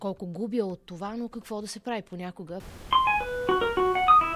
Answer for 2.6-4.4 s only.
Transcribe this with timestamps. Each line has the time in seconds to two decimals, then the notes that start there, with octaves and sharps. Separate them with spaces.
2.93 C6
3.07 G#5
3.21 B4
3.49 F#4
3.61 A#4
3.77 F#4
3.95 F#5
4.08 D#6
4.21 E4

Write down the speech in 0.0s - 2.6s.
колко губя от това, но какво да се прави? Понякога